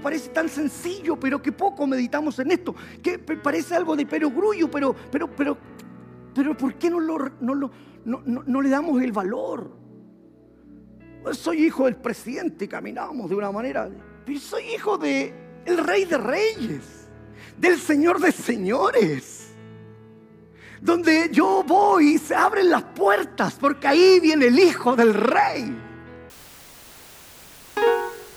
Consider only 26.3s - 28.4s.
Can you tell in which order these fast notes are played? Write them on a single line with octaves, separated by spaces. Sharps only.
G#4 A#4 F#4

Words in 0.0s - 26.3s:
Parece tan sencillo, pero que poco meditamos en esto. Que parece algo de perogrullo, pero, pero, pero, pero ¿por qué no, lo, no, lo, no, no le damos el valor? Soy hijo del presidente, caminamos de una manera. Pero soy hijo del el rey de reyes del Señor de señores. Donde yo voy y se abren las puertas porque ahí viene el Hijo del Rey.